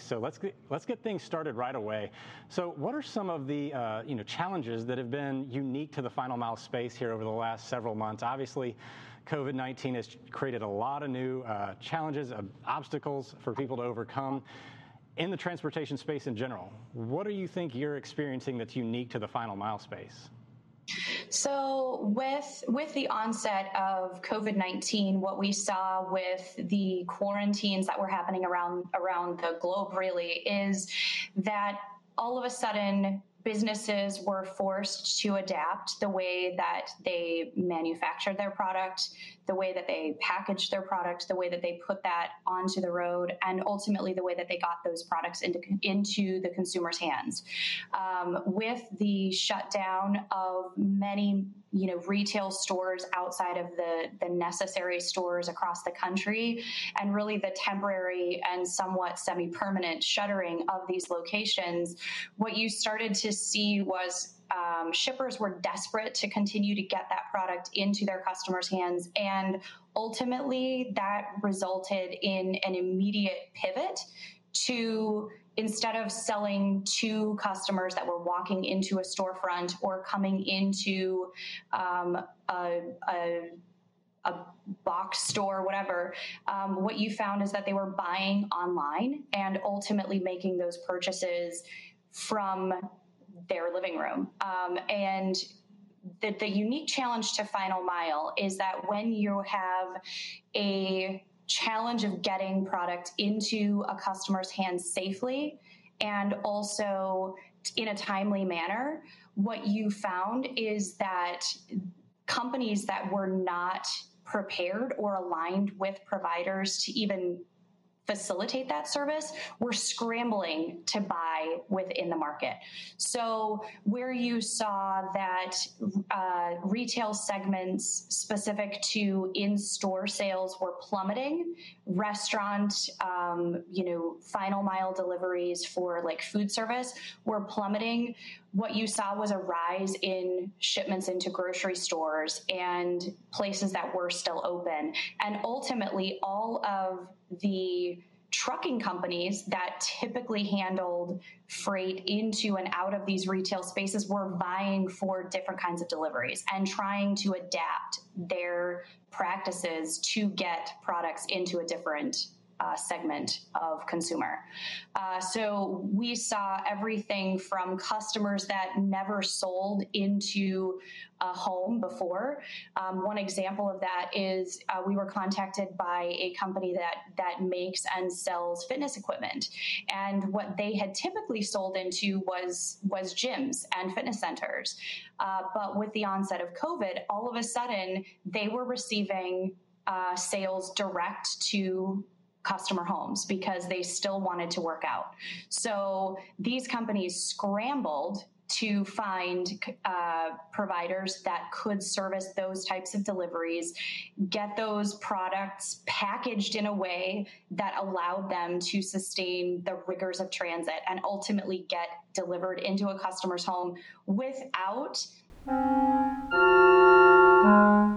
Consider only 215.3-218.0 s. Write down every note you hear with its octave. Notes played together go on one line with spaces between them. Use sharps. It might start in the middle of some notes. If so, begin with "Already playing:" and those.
C4 C#4
F3 F#4 A5 F6
G#3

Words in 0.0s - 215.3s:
So let's get, let's get things started right away. So, what are some of the uh, you know challenges that have been unique to the final mile space here over the last several months? Obviously, COVID 19 has created a lot of new uh, challenges, uh, obstacles for people to overcome. In the transportation space in general, what do you think you're experiencing that's unique to the final mile space? So with with the onset of COVID-19, what we saw with the quarantines that were happening around around the globe really is that all of a sudden businesses were forced to adapt the way that they manufactured their product, the way that they packaged their product, the way that they put that onto the road, and ultimately the way that they got those products into, into the consumer's hands. Um, with the shutdown of many you know retail stores outside of the the necessary stores across the country and really the temporary and somewhat semi-permanent shuttering of these locations what you started to see was um, shippers were desperate to continue to get that product into their customers' hands. And ultimately, that resulted in an immediate pivot to instead of selling to customers that were walking into a storefront or coming into um, a, a a box store, whatever, um, what you found is that they were buying online and ultimately making those purchases from their living room. Um, and the, the unique challenge to Final Mile is that when you have a challenge of getting product into a customer's hands safely and also in a timely manner, what you found is that companies that were not prepared or aligned with providers to even facilitate that service, we're scrambling to buy within the market. So, where you saw that uh, retail segments specific to in store sales were plummeting, restaurant, um, you know, final mile deliveries for like food service were plummeting. What you saw was a rise in shipments into grocery stores and places that were still open. And ultimately, all of the trucking companies that typically handled freight into and out of these retail spaces were vying for different kinds of deliveries and trying to adapt their practices to get products into a different uh, segment of consumer. Uh, so we saw everything from customers that never sold into a home before. Um, one example of that is uh, we were contacted by a company that that makes and sells fitness equipment, and what they had typically sold into was was gyms and fitness centers. Uh, but with the onset of COVID, all of a sudden they were receiving uh, sales direct to customer homes because they still wanted to work out. So these companies scrambled to find uh, providers that could service those types of deliveries, get those products packaged in a way that allowed them to sustain the rigors of transit and ultimately get delivered into a customer's home without